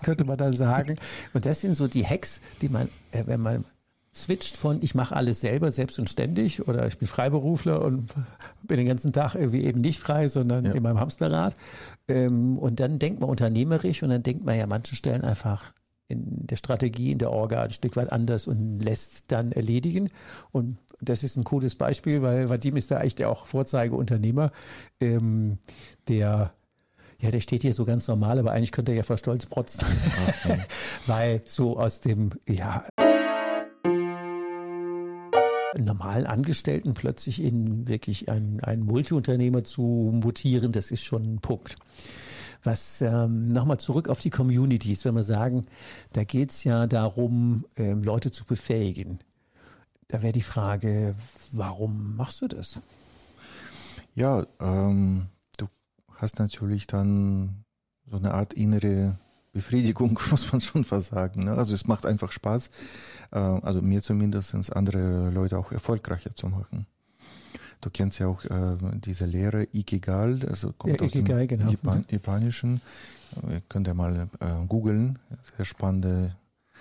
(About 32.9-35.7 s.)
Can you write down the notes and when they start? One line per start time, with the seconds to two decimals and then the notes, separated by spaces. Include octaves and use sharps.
32.98 A3 C#4 D#4 E4
33.84 F3
35.33 A#4 D5 F#5